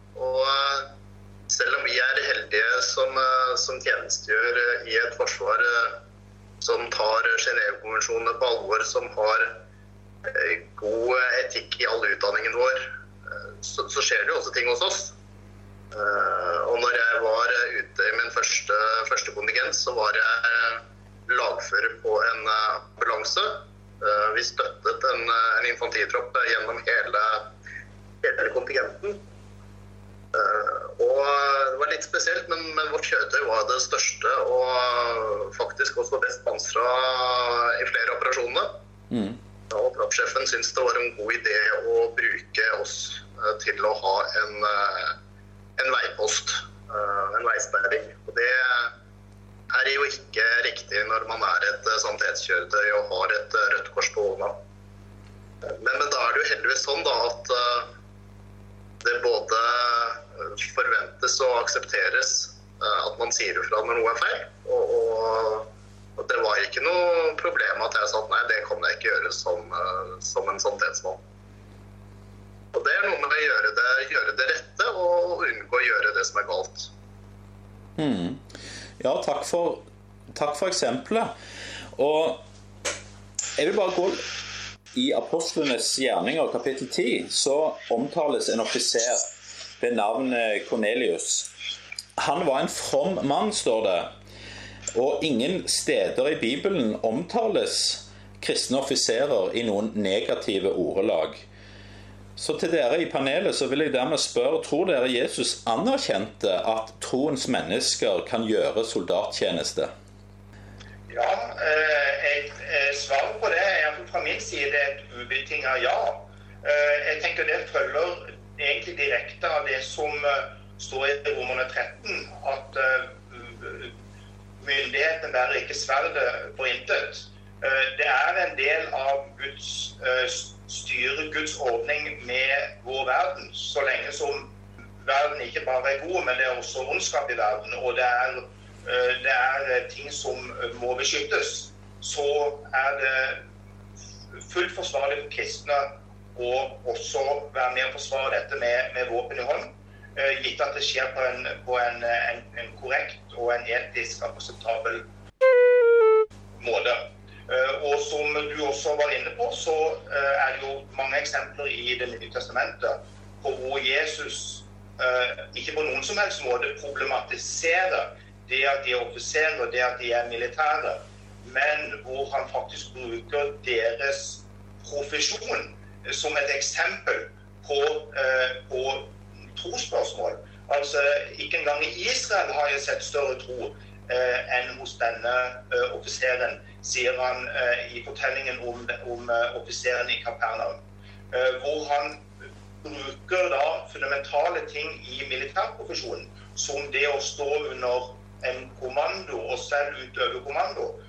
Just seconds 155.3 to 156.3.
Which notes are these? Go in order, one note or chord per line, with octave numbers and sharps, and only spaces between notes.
C5
B4
A#4
A4